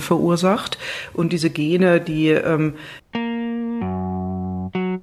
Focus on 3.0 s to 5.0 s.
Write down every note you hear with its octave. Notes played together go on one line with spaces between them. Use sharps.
A#3
F#2
F#3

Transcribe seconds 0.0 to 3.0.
verursacht. Und diese Gene, die ähm,